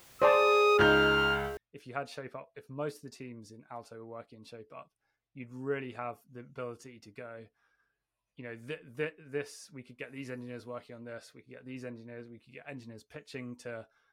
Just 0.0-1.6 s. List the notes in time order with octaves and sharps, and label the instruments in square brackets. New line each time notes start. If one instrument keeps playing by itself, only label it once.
[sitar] G#4 [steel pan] C5 D5 A5 [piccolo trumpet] D#6
[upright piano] C#2 D#4 G6 [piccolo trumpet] F6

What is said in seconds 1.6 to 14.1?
if you had shape up, if most of the teams in Alto were working in shape up, you'd really have the ability to go, you know, th- th- this we could get these engineers working on this, we could get these engineers, we could get engineers pitching to